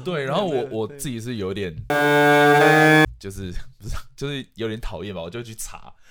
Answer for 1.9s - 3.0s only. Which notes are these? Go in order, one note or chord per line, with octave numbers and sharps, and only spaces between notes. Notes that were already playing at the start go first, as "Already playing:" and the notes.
Already playing: D3
D3
D#3